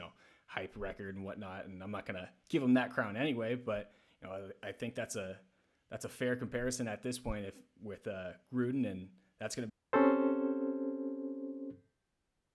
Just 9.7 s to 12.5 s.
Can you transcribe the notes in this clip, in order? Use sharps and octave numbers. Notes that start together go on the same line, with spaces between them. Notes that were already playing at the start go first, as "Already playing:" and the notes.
C4 C#4 G4 A4 C5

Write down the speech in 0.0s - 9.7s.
know hype record and whatnot, and I'm not gonna give him that crown anyway. But you know, I, I think that's a that's a fair comparison at this point if with uh, Gruden, and that's going to